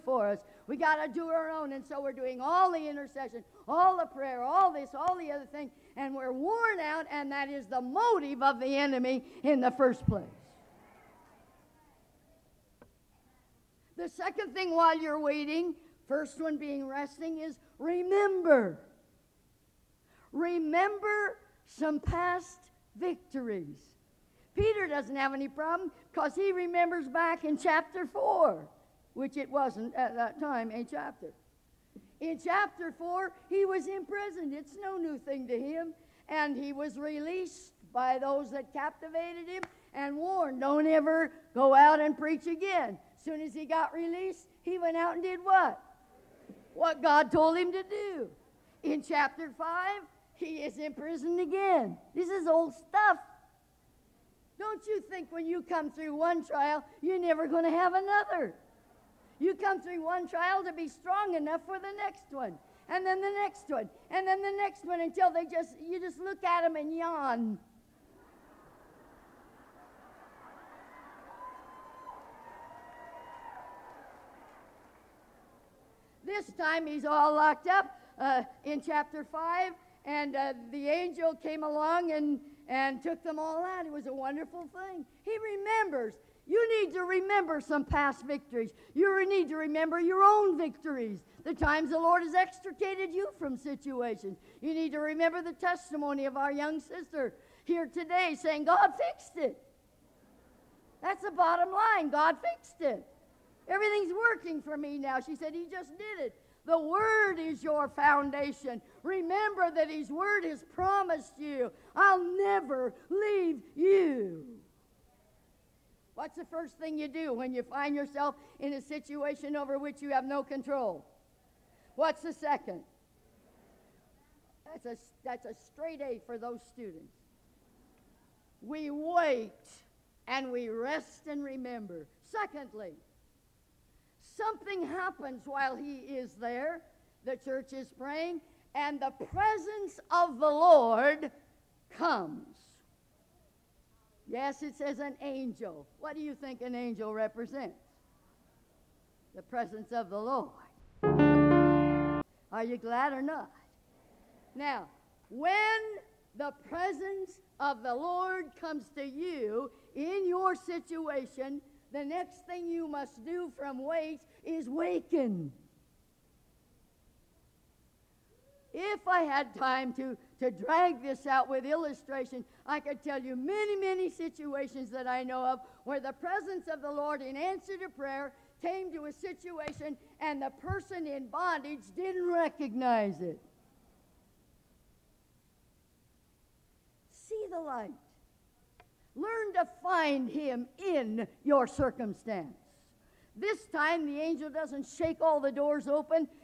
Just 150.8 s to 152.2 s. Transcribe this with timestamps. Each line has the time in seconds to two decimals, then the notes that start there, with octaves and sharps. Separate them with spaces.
151.03 D2 D3 F3 G#4
151.19 D4
151.35 D4
151.51 F4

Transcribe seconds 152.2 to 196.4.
Are you glad or not? Now, when the presence of the Lord comes to you in your situation, the next thing you must do from wait is waken. If I had time to, to drag this out with illustration, I could tell you many, many situations that I know of where the presence of the Lord in answer to prayer came to a situation and the person in bondage didn't recognize it. See the light. Learn to find him in your circumstance. This time, the angel doesn't shake all the doors open